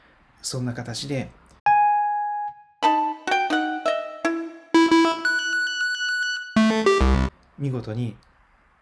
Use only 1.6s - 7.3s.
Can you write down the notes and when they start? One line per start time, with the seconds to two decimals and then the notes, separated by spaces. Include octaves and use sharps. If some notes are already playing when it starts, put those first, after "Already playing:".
1.66 G#5
2.83 D#4 A5 B5
3.27 F#4 G5
3.50 D#4 F#5
3.86 D#5 E5
4.25 E4
4.74 E4
4.91 E4
5.25 F#6
6.56 A3
6.86 G4
7.01 C2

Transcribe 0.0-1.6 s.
そんな形で